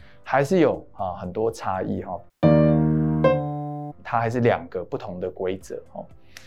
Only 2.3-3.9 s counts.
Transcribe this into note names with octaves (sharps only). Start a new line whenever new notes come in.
D#2 D#3 A#3 D5
D3 C5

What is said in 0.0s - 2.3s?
还是有啊很多差异哈。